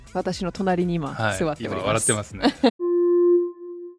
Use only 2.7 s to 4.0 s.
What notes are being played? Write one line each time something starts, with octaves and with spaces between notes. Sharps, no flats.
F4